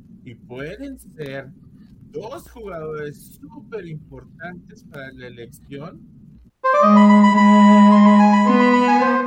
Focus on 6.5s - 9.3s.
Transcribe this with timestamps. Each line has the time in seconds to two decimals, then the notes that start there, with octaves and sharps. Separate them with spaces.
6.64 C5
6.74 D5
6.82 G#3 D#5
6.96 B5
7.09 B5
7.23 B5
7.37 G#3 B5
7.92 C6
8.06 B5
8.19 G#5
8.33 B5
8.46 B3 C6
8.60 B5
8.73 B5
8.88 G#5
9.01 C5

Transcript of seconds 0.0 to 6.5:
y pueden ser dos jugadores súper importantes para la elección